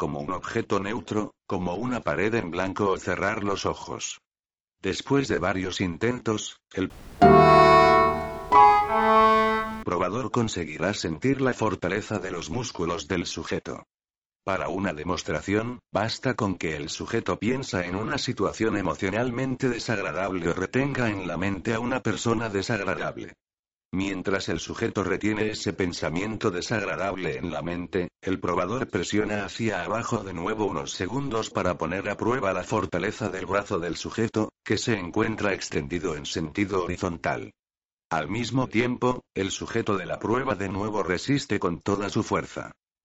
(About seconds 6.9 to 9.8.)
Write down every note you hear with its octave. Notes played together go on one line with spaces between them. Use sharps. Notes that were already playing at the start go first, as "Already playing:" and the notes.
D#2 G3 A3 E4 F#4 F5
G#4 B5 C#6
A3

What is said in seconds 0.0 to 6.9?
como un objeto neutro, como una pared en blanco o cerrar los ojos. Después de varios intentos, el